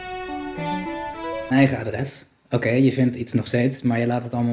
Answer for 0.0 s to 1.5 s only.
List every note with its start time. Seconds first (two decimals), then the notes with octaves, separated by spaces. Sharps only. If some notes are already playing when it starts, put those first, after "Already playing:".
Already playing: F#4
0.28 D4
0.57 E3 D4
0.71 F#3
0.86 D4 E4
1.14 E4 A4
1.24 B4
1.33 C#5